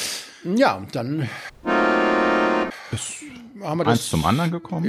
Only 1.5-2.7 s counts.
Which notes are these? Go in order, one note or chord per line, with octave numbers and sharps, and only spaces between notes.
F#3 A3 A#3 C4 D#4 F4